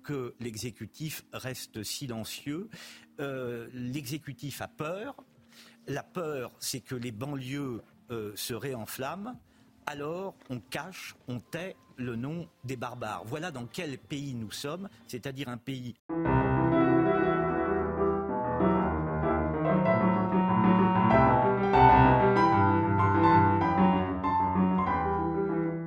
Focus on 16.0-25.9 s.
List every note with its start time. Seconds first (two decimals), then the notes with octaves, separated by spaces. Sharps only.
16.09 E3
16.25 C2
16.41 C2
16.57 E3
16.72 C3 E4
16.80 F#4
16.88 E3 E4
16.97 F#4
17.03 G3 E4
17.14 F#4
17.18 E3
17.23 E4
17.31 F#4
17.35 E2 E4
17.48 E2 F#4
17.56 E4
17.65 G3 F#4
17.73 E4
17.81 E2
17.97 G3 E4 G4
18.13 G3
18.29 B2
18.44 E2
18.60 F#3 E4 G4
18.75 D#2
18.92 D#3
19.07 D#2
19.22 D#2 E4 G4
19.38 D#3
19.54 D#3
19.65 C5 E5
19.70 F#3
19.85 A2 C5 E5
20.01 F#3
20.16 F#3
20.32 F#3
20.48 A2
20.64 F#3
20.79 F#3
20.95 A2
21.10 C2 E5 G5
21.26 B2
21.42 G3
21.57 G3
21.63 G5
21.73 C2 F#5 A5
21.89 C2
22.05 B2
22.20 G3
22.36 E3 G5 B5
22.52 G2
22.67 E3
22.83 G2
22.98 G2 C6
23.14 E3
23.23 A5 C6
23.30 G2
23.46 E3
23.61 F#2 G5 B5
23.78 F#3
23.93 F#2
24.08 F#2
24.24 F#2 A5 C6
24.40 F#2
24.55 F#3
24.71 F#2
24.78 C6
24.87 E2 G5 B5
25.03 G3
25.18 E3
25.34 G3
25.49 E3
25.66 E3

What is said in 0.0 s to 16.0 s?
que l'exécutif reste silencieux. l'exécutif a peur. La peur, c'est que les banlieues se réenflamment alors on cache, on tait le nom des barbares. Voilà dans quel pays nous sommes, c'est-à-dire un pays,